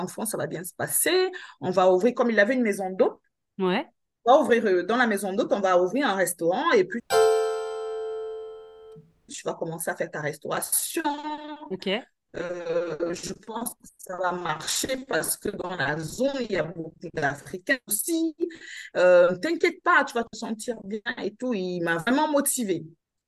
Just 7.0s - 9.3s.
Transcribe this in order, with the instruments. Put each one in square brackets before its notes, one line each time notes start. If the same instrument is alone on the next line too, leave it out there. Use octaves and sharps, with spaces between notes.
[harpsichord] A4 C5 F5 G5